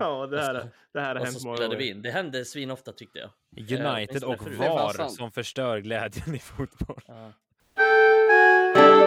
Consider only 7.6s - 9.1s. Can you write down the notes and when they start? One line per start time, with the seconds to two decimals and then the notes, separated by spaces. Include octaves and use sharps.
7.79 A4 G5
8.29 F#4 G#5
8.75 G3 D4 E4 A4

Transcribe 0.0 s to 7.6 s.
Ja, det här, så, det här har hänt många. Vi in. Det hände svinofta tyckte jag. United och VAR som förstör glädjen i fotboll. Ja.